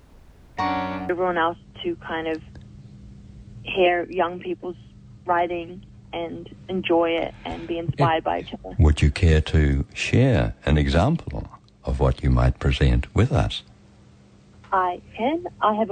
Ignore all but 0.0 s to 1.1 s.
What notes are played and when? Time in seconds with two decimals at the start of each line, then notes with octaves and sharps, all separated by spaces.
0.58 F#2 C#4 D4 F#5 A#5 C#6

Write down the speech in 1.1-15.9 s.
everyone else to kind of hear young people's writing and enjoy it and be inspired by each other. Would you care to share an example of what you might present with us? I can. I have